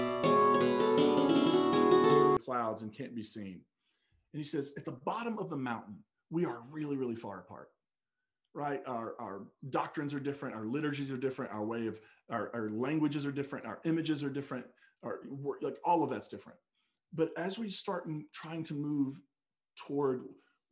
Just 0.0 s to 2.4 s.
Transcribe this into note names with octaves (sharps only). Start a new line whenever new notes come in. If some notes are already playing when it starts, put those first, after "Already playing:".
Already playing: B2 D5 E5
G#3 B3 C#5
C#5
B2 B4
A4
G#3 B3 D4
C#4
E4
B2 D4
E4
F#4
G#3 B3 G#4
F#4
A4
D3 G#4